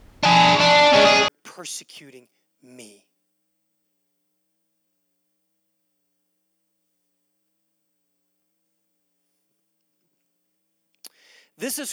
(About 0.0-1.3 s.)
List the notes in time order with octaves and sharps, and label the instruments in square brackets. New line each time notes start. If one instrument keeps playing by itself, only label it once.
[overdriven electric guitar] D4 G#4
D4
G#3 C#4
G#4